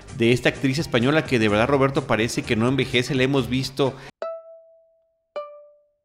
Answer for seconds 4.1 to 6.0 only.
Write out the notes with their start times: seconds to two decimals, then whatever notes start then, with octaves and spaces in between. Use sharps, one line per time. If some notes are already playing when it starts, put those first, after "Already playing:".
4.22 E5
5.36 D5